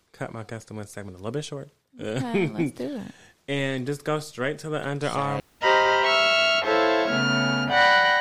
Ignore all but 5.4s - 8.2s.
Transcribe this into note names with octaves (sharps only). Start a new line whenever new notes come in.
G4 C5 D#5 A#5 B5 F6
E5 C#6 E6 F6
E4 A4 C5 C#5 E5 F5
C#3 A3 B3 F6
D5 F#5 G5 B5 F#6 A#6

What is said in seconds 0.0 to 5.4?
cut my custom segment a little bit short. Okay, let's do it. and just go straight to the under Sorry.